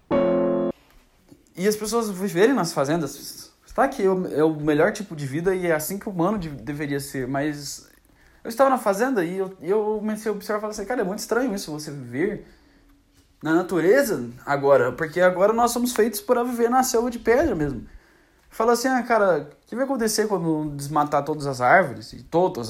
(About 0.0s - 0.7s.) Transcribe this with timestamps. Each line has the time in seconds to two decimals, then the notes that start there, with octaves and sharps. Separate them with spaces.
0.11 F3 A3 C4 C#5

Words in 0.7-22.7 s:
E as pessoas viverem nas fazendas, está que é o melhor tipo de vida e é assim que o humano de, deveria ser, mas eu estava na fazenda e eu, eu comecei a observar e falei assim, cara, é muito estranho isso, você viver na natureza agora, porque agora nós somos feitos para viver na selva de pedra mesmo. Fala assim, ah, cara, o que vai acontecer quando desmatar todas as árvores e todas